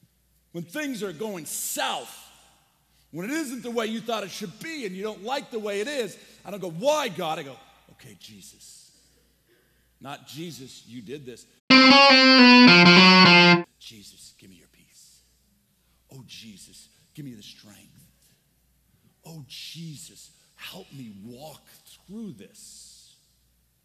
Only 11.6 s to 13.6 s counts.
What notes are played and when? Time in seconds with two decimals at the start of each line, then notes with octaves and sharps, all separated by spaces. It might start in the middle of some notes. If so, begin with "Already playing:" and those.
11.71 C4
11.90 C#4
12.10 C4
12.38 B3
12.67 F3
12.86 F3
12.96 F#3
13.25 F3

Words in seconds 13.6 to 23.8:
Jesus, give me your peace. Oh, Jesus, give me the strength. Oh, Jesus, help me walk through this